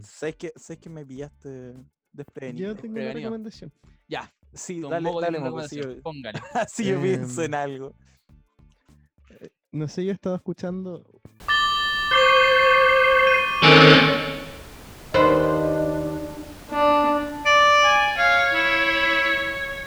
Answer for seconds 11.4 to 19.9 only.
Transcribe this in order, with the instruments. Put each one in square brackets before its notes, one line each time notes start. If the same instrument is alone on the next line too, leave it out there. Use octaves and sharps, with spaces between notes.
[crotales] D6 A6 G7
[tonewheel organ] C5 [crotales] C#6 D6 G7
[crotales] D#7
[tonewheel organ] D#3 A4 F#6 [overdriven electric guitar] C4 C#4 [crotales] D7
[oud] D#2 B4 C5 [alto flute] D4 [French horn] D#5
[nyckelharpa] D4
[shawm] D5
[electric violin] G#5
[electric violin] C#5 [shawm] F5
[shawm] E4